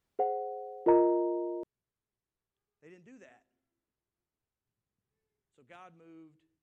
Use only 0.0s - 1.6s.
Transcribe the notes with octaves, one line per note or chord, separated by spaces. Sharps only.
G#4 C5 F#5
F4 A#4 D#5 A#5